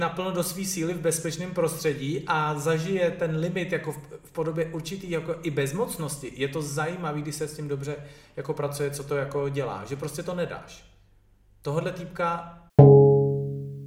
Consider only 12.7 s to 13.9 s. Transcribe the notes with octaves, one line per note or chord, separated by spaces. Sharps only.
C#3